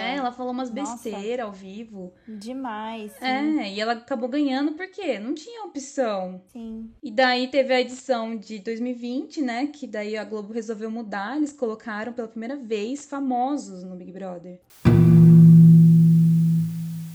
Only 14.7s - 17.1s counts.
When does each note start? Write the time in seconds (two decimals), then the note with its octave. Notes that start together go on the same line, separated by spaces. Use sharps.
14.85 A#2 E3